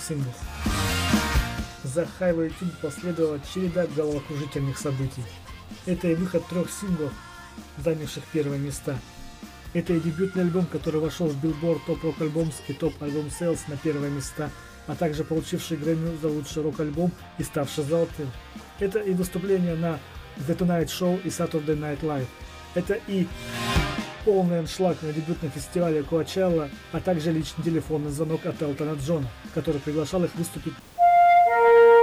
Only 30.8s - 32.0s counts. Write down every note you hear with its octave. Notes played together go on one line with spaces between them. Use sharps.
F5
A#4